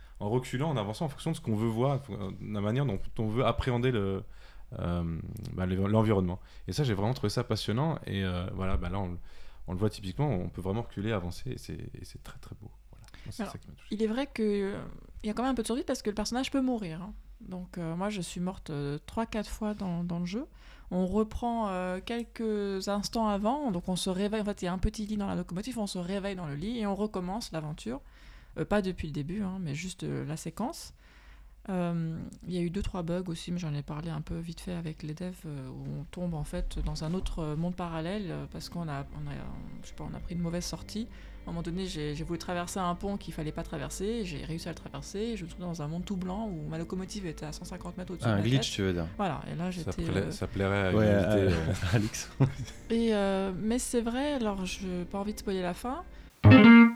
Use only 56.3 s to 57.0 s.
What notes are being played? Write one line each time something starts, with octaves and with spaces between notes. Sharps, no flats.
G#2
C4
G#3
A#3